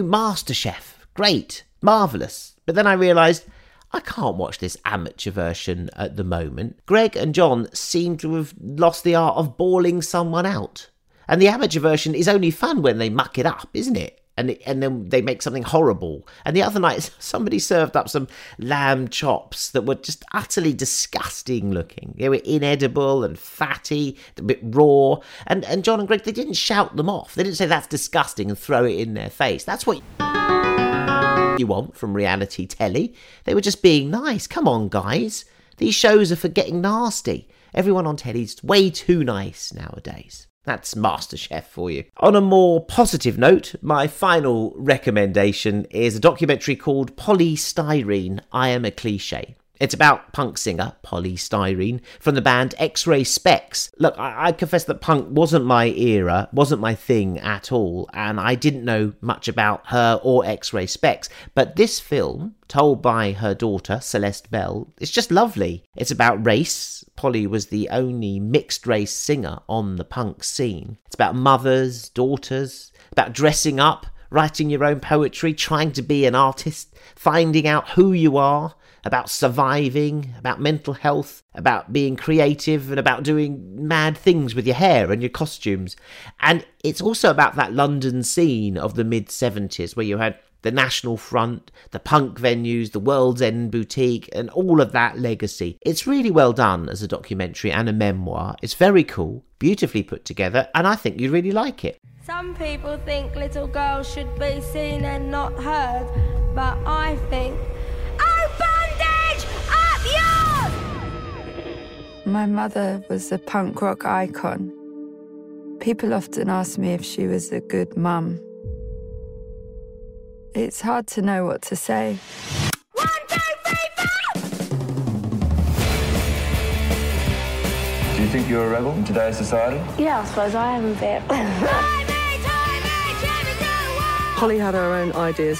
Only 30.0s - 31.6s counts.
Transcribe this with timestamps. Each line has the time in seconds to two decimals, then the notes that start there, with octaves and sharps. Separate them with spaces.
30.20 D4
30.34 G#4
30.49 F#4
30.63 B4
30.78 B3
30.93 C#3
31.07 C#4
31.22 G#4
31.36 F#4